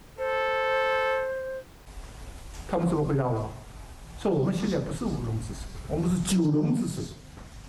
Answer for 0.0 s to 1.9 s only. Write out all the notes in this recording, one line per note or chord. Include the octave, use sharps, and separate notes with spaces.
A4 C5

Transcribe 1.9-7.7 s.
他们怎么回答我？说我们现在不是五龙之水，我们是九龙治水，